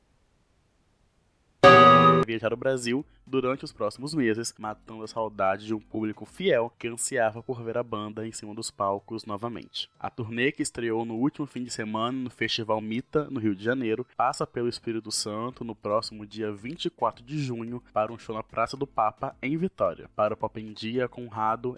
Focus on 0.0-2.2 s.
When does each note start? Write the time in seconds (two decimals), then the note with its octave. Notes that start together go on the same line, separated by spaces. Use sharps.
1.64 E2 A#2 G4 C#5 F#5 D#6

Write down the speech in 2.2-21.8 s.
viajar ao Brasil durante os próximos meses, matando a saudade de um público fiel que ansiava por ver a banda em cima dos palcos novamente. A turnê que estreou no último fim de semana no Festival Mita, no Rio de Janeiro, passa pelo Espírito Santo no próximo dia 24 de junho para um show na Praça do Papa, em Vitória. Para o Pop em Dia, Conrado,